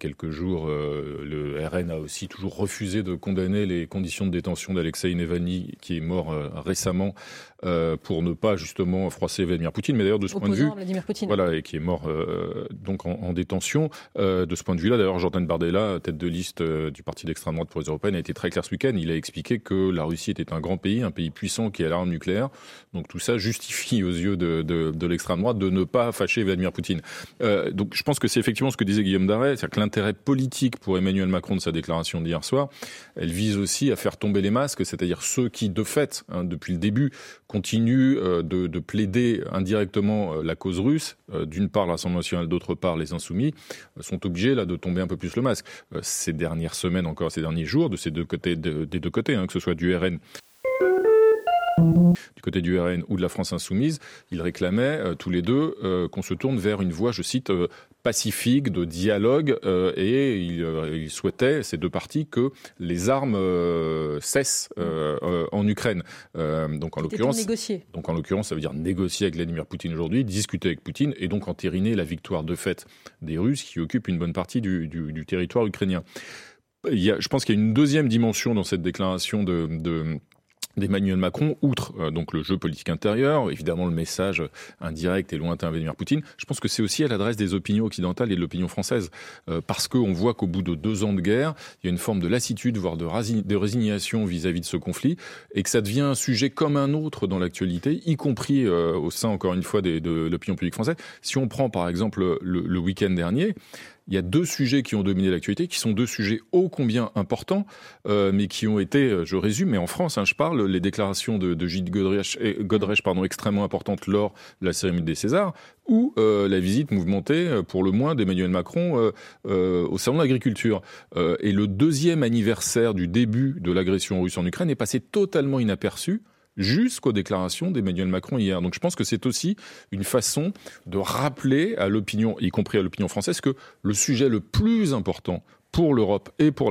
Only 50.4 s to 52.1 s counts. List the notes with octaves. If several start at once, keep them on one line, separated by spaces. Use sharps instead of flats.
C5
F#4
A4
F5
E3
F3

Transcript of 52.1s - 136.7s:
du côté du RN ou de la France insoumise, ils réclamaient tous les deux qu'on se tourne vers une voie, je cite, pacifique, de dialogue, et ils, souhaitaient, ces deux parties, que les armes cessent en Ukraine. donc en l'occurrence, donc en l'occurrence, ça veut dire négocier avec Vladimir Poutine aujourd'hui, discuter avec Poutine, et donc entériner la victoire de fait des Russes qui occupent une bonne partie du, du, du territoire ukrainien. Il y a, je pense qu'il y a une deuxième dimension dans cette déclaration de, de d'Emmanuel Macron, outre euh, donc le jeu politique intérieur, évidemment le message indirect et lointain à Vladimir Poutine, je pense que c'est aussi à l'adresse des opinions occidentales et de l'opinion française, euh, parce qu'on voit qu'au bout de deux ans de guerre, il y a une forme de lassitude, voire de, résignation vis-à-vis de ce conflit, et que ça devient un sujet comme un autre dans l'actualité, y compris euh, au sein, encore une fois, de l'opinion publique française. Si on prend par exemple le, le week-end dernier, il y a deux sujets qui ont dominé l'actualité, qui sont deux sujets ô combien importants, euh, mais qui ont été, je résume, mais en France, hein, je parle, les déclarations de, de Gilles Godrèche, Godrèche pardon, extrêmement importantes lors de la cérémonie des Césars, ou euh, la visite mouvementée, euh, pour le moins, d'Emmanuel Macron euh, euh, au salon de l'agriculture. et le deuxième anniversaire du début de l'agression russe en Ukraine est passé totalement inaperçu jusqu'aux déclarations d'Emmanuel Macron hier. Donc je pense que c'est aussi une façon de rappeler à l'opinion, y compris à l'opinion française, que le sujet le plus important pour l'Europe et pour